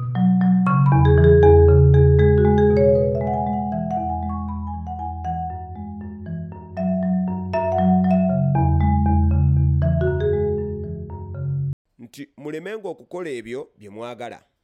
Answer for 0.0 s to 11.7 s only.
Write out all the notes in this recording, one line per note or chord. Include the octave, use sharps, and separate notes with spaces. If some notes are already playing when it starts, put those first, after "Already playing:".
Already playing: B2
F#3
F#3
C#3 C#6
B5
E2
G#4
E3
G#4
E2 G#4
C#3
E2 G#4
G#3 G#4
F#4
G#3
G#4
B2
C#5
B2 B4
E5
G#3
F#5
G#5
G#3
F#5
E3 E5
F#5
E2
G#5
G#3
C#6
E2 B5
G#5
E3
F#5
E2 G#5
F#5
E3 F#5
F#2
G#3
F#2
E3
F#2
F#3 E5
F#3
F#2
F#2 E5
F#5
F#3
F#3
E5
C#3
E2
G#3
E2
C#3
E2
E3 E5
F#4
F#2
G#4
G#3
F#2
E3
F#2
C#3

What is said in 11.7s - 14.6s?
nti mulemenga okukola ebyo bye mwagala